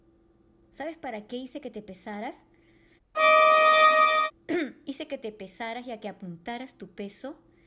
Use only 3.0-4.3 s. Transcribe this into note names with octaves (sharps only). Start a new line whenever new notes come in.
D#5 D6